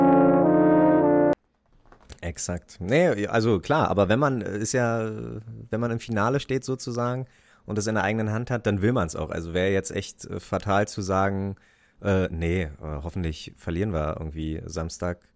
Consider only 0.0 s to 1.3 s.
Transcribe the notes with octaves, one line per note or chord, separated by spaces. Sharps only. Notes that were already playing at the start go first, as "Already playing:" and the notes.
Already playing: F2 D3 F3 C#4
D#4
D4